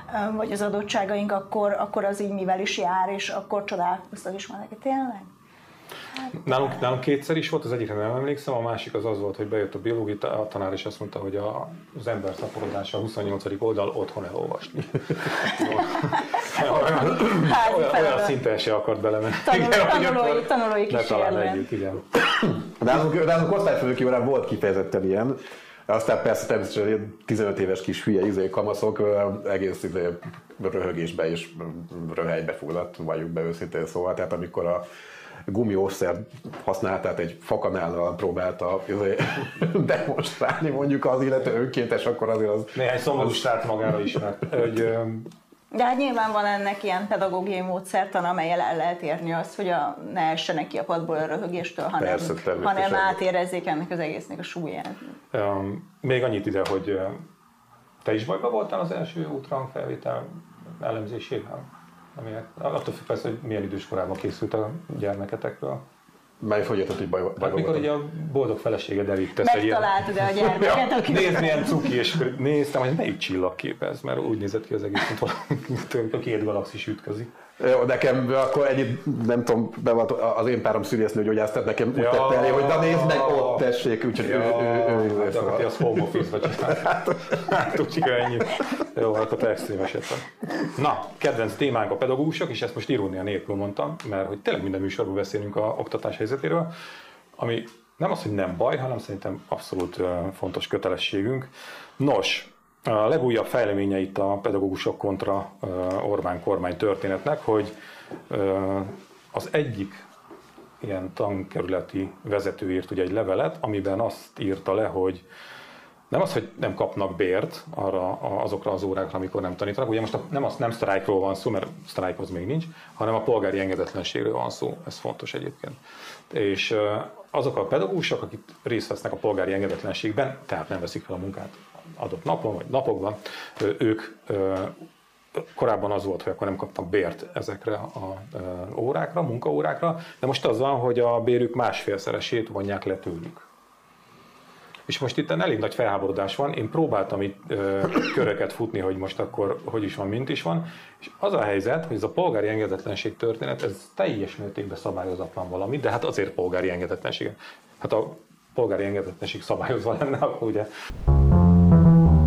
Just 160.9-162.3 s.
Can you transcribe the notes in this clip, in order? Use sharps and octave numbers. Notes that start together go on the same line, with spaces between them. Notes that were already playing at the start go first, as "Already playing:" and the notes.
C#2
F2
E3
E3
D#2